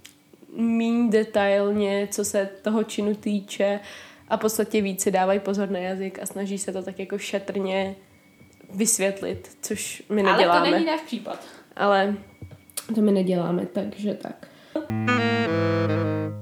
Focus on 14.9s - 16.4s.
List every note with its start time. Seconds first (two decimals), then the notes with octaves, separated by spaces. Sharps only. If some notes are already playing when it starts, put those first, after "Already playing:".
Already playing: A2
15.08 B3
15.19 A#3
15.46 G#2 E3
15.88 D#3
15.96 E3
16.04 D#3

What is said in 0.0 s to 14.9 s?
míň detailně, co se toho činu týče a v podstatě víc si dávají pozor na jazyk a snaží se to tak jako šetrně vysvětlit, což my Ale neděláme. to není náš případ. Ale to my neděláme, takže tak.